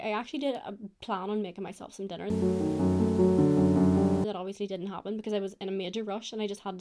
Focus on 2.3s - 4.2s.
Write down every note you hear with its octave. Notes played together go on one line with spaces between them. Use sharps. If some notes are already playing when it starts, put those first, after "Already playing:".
Already playing: F#2 A3
F#3
D#3
F#2
A3
F#3
D3
F#2
F#2
G3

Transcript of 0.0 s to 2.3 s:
I actually did a plan on making myself some dinner.